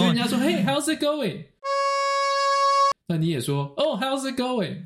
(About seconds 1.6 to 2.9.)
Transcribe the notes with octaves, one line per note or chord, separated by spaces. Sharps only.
C#5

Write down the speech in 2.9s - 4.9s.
那你也说，哦、oh,，How's it going?